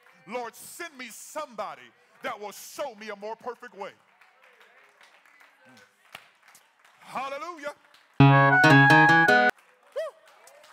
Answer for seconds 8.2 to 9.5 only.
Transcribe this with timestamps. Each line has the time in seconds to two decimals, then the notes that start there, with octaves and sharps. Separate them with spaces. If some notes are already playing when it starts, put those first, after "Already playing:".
Already playing: C#3
8.31 C#5
8.51 F#5
8.64 D#3
8.70 C#3 G#5
8.90 D#3
9.09 E3
9.28 G#3 B3 F#5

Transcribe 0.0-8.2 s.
Lord, send me somebody that will show me a more perfect way. Hmm. Hallelujah.